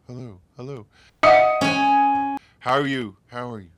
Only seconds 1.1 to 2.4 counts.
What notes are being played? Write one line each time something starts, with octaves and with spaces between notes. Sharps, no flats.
D#5 E5 F#5 D#6 C#7
C#4 G#5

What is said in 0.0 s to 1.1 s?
hello, hello.